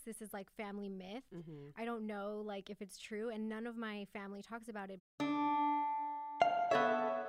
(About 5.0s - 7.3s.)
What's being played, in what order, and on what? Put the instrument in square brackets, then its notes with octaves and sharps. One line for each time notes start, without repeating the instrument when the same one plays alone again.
[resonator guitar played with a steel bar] D4
[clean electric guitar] F5
[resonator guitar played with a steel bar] B3 A4 C#5 [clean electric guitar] E5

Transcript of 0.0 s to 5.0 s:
This is like family myth. Mm-hmm. I don't know like if it's true and none of my family talks about it,